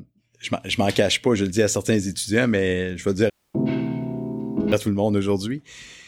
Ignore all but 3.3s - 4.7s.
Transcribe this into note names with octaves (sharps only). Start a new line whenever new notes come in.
D2 C3 E3
E3 G#3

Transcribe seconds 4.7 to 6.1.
à tout le monde aujourd'hui.